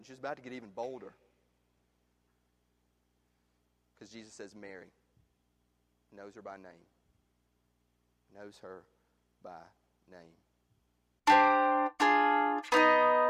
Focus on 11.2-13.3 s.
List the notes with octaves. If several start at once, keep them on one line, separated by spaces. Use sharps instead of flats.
D4 G4 C5
D4 F4 G#4
B3 D#4 B4 D#5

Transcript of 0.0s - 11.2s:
And she was about to get even bolder. Because Jesus says, Mary knows her by name. Knows her by name.